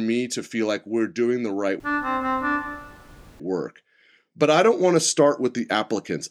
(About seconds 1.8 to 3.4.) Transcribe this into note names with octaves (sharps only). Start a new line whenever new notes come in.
D4
C4
C4
D4